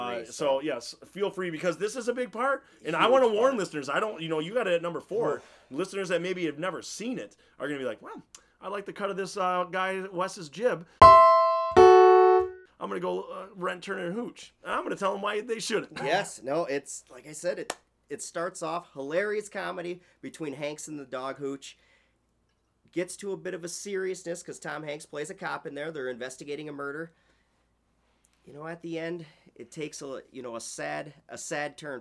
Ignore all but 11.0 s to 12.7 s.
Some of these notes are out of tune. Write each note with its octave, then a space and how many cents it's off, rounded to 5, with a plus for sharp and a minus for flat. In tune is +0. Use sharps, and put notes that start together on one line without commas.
E5 +0 C6 -10
F#4 +0 A4 -10